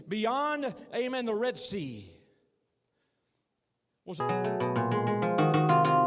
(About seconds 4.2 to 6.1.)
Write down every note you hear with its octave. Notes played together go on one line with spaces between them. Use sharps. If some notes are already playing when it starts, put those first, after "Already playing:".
Already playing: B2 G#4
F#3
A3
B2
A#2
G#3
G#3
F3
D#3 F#4
D#3 F#4
C3 F4
C3 F4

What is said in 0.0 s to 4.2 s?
beyond, amen, the Red Sea, was